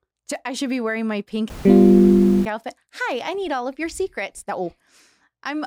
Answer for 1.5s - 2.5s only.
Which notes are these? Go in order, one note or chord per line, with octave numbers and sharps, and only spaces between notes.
G3 B3 F4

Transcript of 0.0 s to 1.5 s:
J- I should be wearing my pink